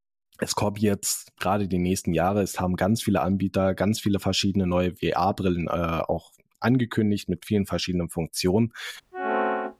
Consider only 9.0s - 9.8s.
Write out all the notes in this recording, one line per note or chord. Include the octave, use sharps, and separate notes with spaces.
A3 C4 C#4 F#4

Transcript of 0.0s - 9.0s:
es kommt jetzt gerade die nächsten Jahre, es haben ganz viele Anbieter, ganz viele verschiedene neue VR-Brillen äh, auch angekündigt mit vielen verschiedenen Funktionen.